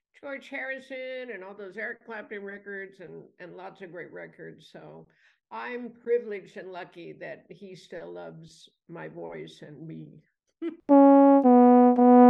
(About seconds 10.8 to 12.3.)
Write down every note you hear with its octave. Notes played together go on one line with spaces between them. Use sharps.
C#4
B3
B3